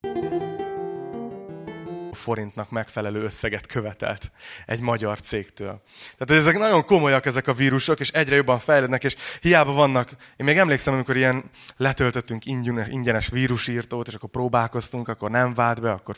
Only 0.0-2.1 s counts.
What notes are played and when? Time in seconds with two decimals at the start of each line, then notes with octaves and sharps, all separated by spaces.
0.04 A#3 G4
0.16 F4
0.23 E3 G4
0.32 F4
0.41 A2 G4
0.59 A3 G4
0.77 F3
0.95 C#3
1.13 A#3
1.31 G3
1.49 E3
1.67 A3 A4
1.86 F3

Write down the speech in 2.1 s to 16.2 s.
forintnak megfelelő összeget követelt egy magyar cégtől. Tehát ezek nagyon komolyak ezek a vírusok, és egyre jobban fejlődnek, és hiába vannak, én még emlékszem, amikor ilyen letöltöttünk ingyenes vírusírtót, és akkor próbálkoztunk, akkor nem vált be, akkor